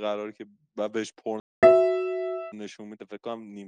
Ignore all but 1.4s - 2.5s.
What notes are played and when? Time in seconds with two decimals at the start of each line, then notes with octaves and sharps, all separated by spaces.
1.63 F#4 E5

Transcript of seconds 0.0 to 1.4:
قرار که و بهش پر